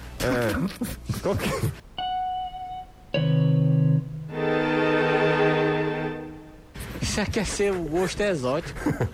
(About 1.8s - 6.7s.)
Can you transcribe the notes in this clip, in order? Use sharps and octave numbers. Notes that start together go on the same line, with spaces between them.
F#5
C3 D#3 B4 C#5
D#3 B3 G#4 A4 G5 A5